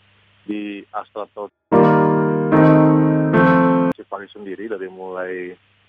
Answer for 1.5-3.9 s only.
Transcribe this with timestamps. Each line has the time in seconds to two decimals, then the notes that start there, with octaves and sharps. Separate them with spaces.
1.71 D#3 G3 A#3 F4
2.52 D#3 A3 C4 D#4
3.33 F3 A3 C4